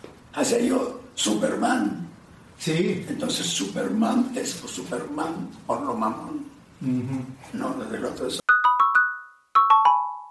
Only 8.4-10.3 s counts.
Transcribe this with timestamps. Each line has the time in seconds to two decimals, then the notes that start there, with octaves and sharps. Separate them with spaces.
8.49 D#6 F#6
8.64 B5 D#6
8.80 C#6 E6
8.95 D#6 F#6
9.55 C#6 E6
9.70 A5 C#6
9.85 G#5 B5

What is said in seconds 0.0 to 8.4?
Hacía yo Superman. Sí. Entonces Superman es Superman por lo mamón. Ujú. No, el otro es